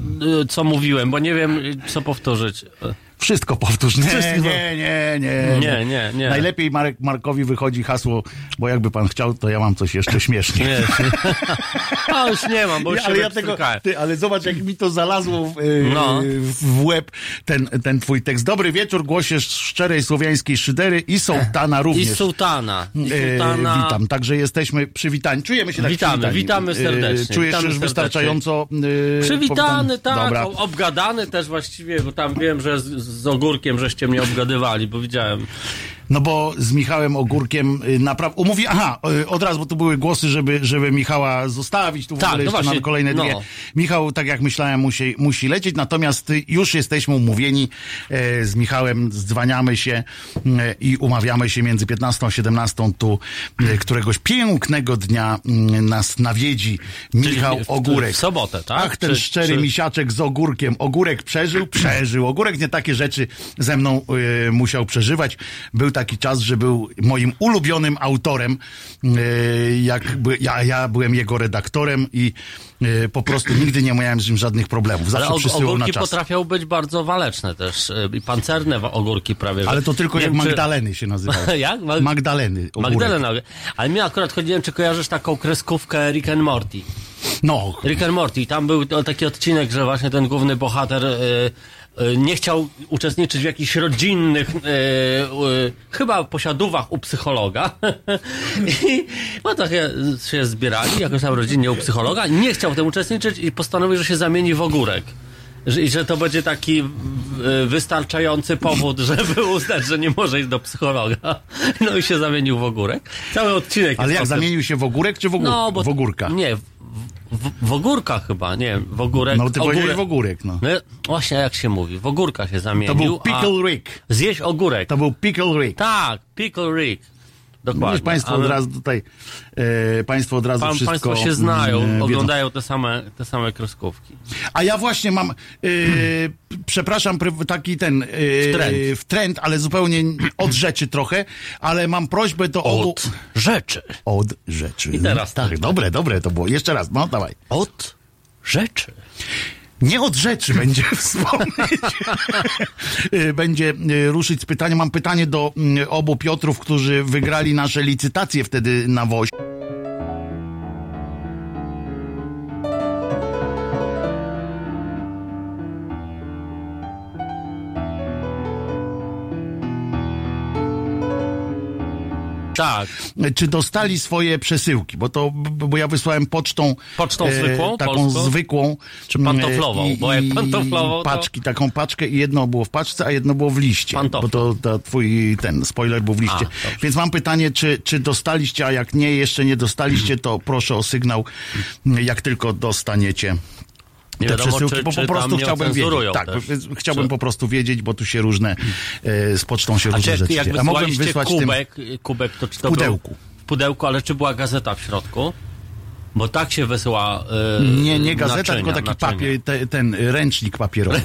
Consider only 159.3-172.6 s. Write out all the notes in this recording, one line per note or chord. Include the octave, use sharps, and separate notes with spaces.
B4
C#3 C#5
D5
C#3
E5
E2
F#5
E3
D2
D2
E3
D2
C#3
D3
G2
D5
E5
G2 D5
B4
C#2 C#5
A4
B4
C#2
A4
C#2 C#5
B4
E5
E3 D5
E3
G2
G2
G2
E3
E2
D3
D3
G2 G5
E3 F#5
G5
G2
E2 E5
C#5
B2
B4
B2
A4
G2 B4
G2
E3
B2
E2
B2
G2 A4
G2
B4
C#5
G2 B4
C#3
E2
E2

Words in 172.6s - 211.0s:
Tak. Y, Czy dostali swoje przesyłki? Bo to, bo ja wysłałem pocztą. Pocztą zwykłą, Taką polską? zwykłą. Czy pantoflową? Y, Bo jak pantoflową, to- Paczki, taką paczkę i jedno było w paczce, a jedno było w liście. Pantofla. Bo to, to twój ten spoiler był w liście. A. Więc mam pytanie, czy, czy dostaliście, a jak nie, jeszcze nie dostaliście, to proszę o sygnał, jak tylko dostaniecie. Nie te przesyłki, czy- bo po prostu chciałbym wiedzieć. Tak, też. chciałbym Czy- po prostu wiedzieć, bo tu się różne, e, z pocztą się A różne rzeczy jak. A mogłem wysłać tym... kubek, kubek, to czy to pudełku. Był, w pudełku, ale czy była gazeta w środku? Bo tak się wysyła. Yy, Nie, nie gazeta, naczynia, tylko taki naczynia. papier, te, ten ręcznik papierowy.